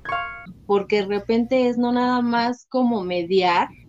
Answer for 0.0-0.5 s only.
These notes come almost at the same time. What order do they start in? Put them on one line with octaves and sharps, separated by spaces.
G#6 C#6 F5